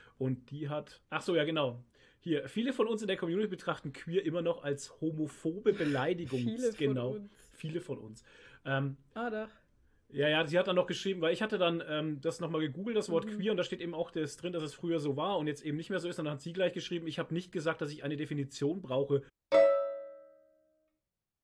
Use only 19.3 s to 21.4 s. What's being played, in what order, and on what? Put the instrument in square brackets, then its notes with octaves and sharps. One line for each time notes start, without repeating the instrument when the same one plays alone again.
[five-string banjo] D#4 E5 [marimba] C#5